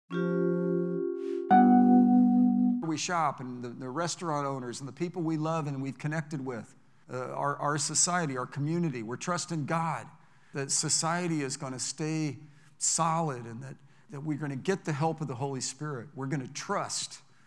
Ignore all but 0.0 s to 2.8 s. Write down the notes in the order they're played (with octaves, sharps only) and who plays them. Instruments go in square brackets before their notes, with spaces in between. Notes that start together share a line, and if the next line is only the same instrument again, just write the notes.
[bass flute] F3 [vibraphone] C#4 F4 G4
[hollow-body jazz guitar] G2 [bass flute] B3 [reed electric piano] F#5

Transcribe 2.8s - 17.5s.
we shop, and the, the restaurant owners, and the people we love and we've connected with, uh, our, our society, our community. We're trusting God that society is going to stay solid and that, that we're going to get the help of the Holy Spirit. We're going to trust